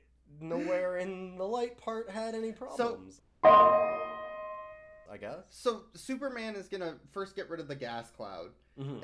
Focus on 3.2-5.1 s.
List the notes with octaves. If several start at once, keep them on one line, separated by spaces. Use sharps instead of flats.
D#5 C6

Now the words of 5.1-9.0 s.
I guess. So Superman is gonna first get rid of the gas cloud, Mm-hmm.